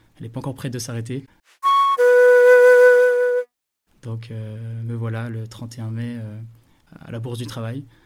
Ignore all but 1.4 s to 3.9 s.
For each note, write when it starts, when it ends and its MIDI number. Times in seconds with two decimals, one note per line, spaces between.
1.64 1.94 85
1.98 3.39 71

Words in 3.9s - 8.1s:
Donc euh, me voilà le 31 mai euh, à la Bourse du Travail.